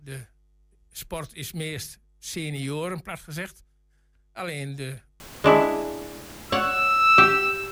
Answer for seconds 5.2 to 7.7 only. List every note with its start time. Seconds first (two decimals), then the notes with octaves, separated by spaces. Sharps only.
5.44 G#3 D4 E4
6.52 C#5 D5 F#5 E6
7.18 G4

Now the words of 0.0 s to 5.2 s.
De sport is meest senioren, plat gezegd. Alleen de,